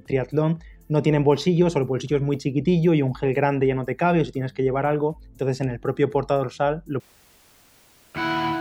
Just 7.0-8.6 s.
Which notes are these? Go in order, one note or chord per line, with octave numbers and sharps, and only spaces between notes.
D#2 E4 F#5